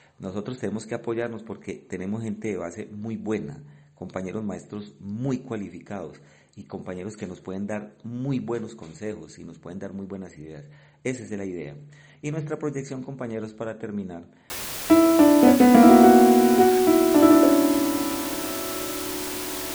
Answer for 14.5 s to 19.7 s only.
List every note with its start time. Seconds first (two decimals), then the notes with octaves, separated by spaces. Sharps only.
14.90 E4
15.19 D4
15.43 B3
15.47 C#4
15.60 B3
15.74 A#3
15.82 E4
15.88 F#4
16.03 F#4
16.58 F#4
16.87 E4
17.14 D4
17.22 E4
17.31 D4
17.43 C#4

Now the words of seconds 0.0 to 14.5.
Nosotros tenemos que apoyarnos porque tenemos gente de base muy buena, compañeros maestros muy cualificados y compañeros que nos pueden dar muy buenos consejos y nos pueden dar muy buenas ideas. Esa es la idea. Y nuestra proyección, compañeros, para terminar,